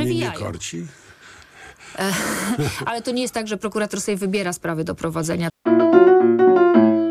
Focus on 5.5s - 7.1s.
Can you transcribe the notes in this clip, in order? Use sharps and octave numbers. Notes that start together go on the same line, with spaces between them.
A#2 E4
E4
F#3 F4
F#4
A#2
F#4
F#3
F4
A2 E4